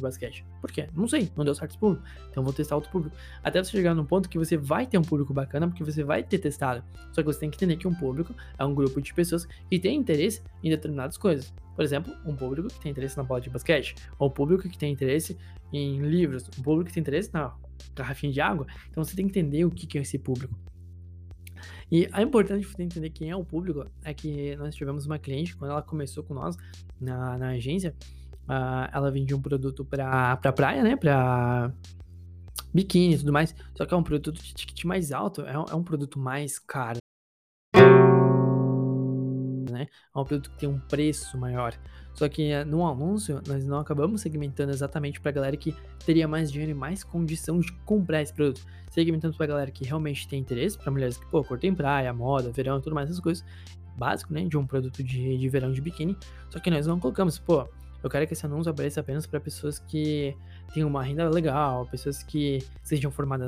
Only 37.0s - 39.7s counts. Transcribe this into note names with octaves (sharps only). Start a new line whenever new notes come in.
C3 F#3 A3